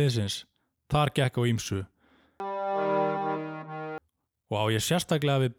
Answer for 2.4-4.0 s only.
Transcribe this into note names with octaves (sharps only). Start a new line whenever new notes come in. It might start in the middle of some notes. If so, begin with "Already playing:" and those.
Already playing: G3
D#3
D#3
D#3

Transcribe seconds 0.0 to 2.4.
liðsins, þar gekk á ímsu